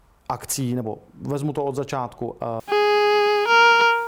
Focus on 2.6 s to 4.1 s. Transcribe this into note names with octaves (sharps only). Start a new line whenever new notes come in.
G#4
A#4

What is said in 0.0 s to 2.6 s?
akcí, nebo vezmu to od začátku,